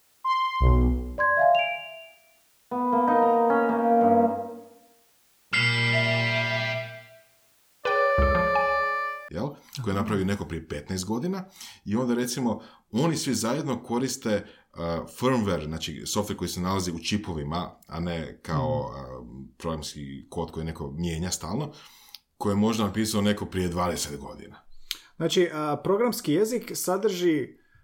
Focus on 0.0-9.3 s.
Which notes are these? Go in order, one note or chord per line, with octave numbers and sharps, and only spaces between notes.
C6
B1
D5 C6 G#6
E5 F5 G#5
D7 F7
B3
A#3
D#4
A#5
C#4
A#3
G2
A#2 G3 F6 C7
E5
G#4 B4 C#5 D5 G5
C#2 A4
F3
G#5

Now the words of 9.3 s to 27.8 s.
jel? Koji je napravio neko prije 15 godina i onda recimo oni svi zajedno koriste uh, firmware, znači software koji se nalazi u čipovima, a ne kao uh, programski kod koji neko mijenja stalno, koji je možda napisao neko prije 20 godina. Znači, a, programski jezik sadrži